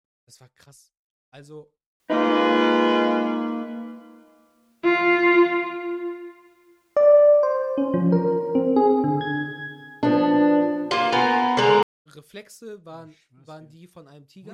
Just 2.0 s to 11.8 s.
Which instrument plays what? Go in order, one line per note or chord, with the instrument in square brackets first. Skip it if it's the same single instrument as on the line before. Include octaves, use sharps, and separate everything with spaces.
[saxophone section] G#3 F4 B4 [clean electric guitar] A#3 D#4
[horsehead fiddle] F4
[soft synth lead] D5
C5
C#4
F3
A#4
C4
G#4
D3
G#6
[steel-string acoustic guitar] F3 B3 D4
[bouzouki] A#3 F4
B3 A#4 G#5
D3 G#3 A#5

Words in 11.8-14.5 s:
Reflexe waren, waren die von einem Wo Tiger.